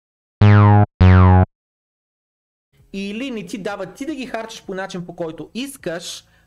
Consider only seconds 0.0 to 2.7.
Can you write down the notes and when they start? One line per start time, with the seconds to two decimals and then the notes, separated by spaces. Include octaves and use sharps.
0.41 G#2
1.01 F#2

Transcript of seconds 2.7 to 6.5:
или не ти дава ти да ги харчиш по начин по който искаш,